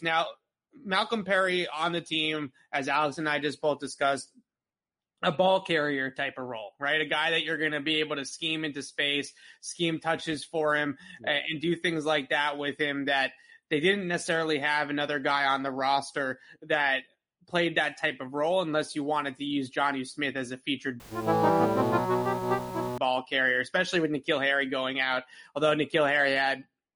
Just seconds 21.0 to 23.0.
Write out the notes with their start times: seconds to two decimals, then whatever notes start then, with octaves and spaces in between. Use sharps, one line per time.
21.10 A2 F4
21.26 E3 E4
21.43 G3 D#4
21.59 A2 B3
21.76 B2 C4
21.92 F#3 F4
22.08 B2 F#4
22.25 F#3 G4
22.41 B2
22.50 G4
22.57 F#3
22.74 B2 E4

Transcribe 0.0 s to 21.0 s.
Now, Malcolm Perry on the team, as Alex and I just both discussed, a ball carrier type of role, right? A guy that you're going to be able to scheme into space, scheme touches for him, yeah. and do things like that with him that they didn't necessarily have another guy on the roster that played that type of role unless you wanted to use Jonnu Smith as a featured